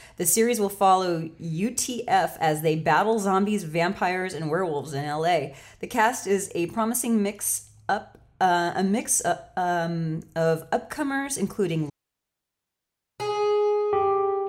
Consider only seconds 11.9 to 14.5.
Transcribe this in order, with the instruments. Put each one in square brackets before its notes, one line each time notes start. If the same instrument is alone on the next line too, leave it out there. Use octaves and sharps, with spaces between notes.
[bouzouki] G#4
[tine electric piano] G4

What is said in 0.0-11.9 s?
The series will follow UTF as they battle zombies, vampires, and werewolves in LA. The cast is a promising mix up uh, a mix uh, um, of upcomers, including